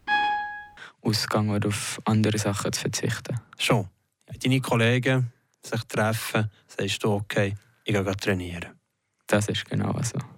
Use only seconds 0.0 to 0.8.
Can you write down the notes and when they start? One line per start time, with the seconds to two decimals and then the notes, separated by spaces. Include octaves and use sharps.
0.08 G#5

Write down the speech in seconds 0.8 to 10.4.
Ausgang oder auf andere Sachen zu verzichten. Schon? Deine Kollegen sich treffen, sagst du, okay, ich gehe trainieren. Das ist genau so.